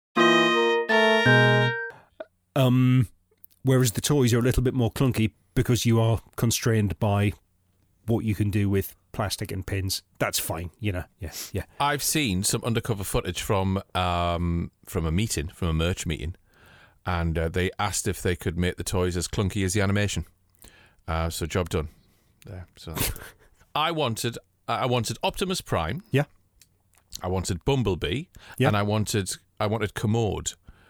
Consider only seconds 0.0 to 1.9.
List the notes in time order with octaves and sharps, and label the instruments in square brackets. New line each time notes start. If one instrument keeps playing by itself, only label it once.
[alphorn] E3 [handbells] A#3 F4 D#6 [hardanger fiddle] D#5
[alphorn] A#4
[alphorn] A3 [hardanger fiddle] A#4 [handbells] A6
[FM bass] B2 [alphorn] G#3 [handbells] G6